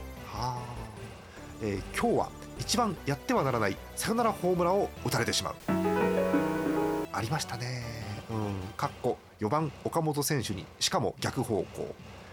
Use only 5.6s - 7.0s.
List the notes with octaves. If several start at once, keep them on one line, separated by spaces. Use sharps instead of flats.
F#2 E4
G#4
B4
F#2 A#4
C#5
D#3 B4
B4
D#3
G#4